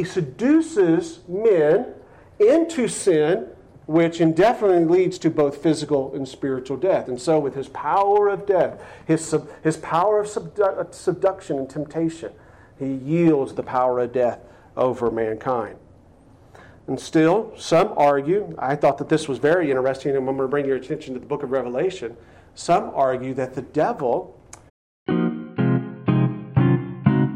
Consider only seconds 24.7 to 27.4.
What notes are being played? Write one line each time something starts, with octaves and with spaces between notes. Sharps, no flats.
F3 A#3 D#4 F#4
C3 F3 G#3
C3 F3 G#3 D#4
C3 D#3 F#3 C#4 F4
C#3 G#3 C4 D#4 F#4